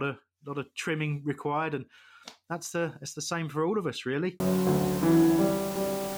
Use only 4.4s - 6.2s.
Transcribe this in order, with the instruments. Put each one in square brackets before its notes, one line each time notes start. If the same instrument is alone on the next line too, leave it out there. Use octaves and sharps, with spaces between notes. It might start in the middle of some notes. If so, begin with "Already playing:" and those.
Already playing: [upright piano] G1 F#2
D2
E3
G3
G3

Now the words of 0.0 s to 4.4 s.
of lot of trimming required and that's the it's the same for all of us really.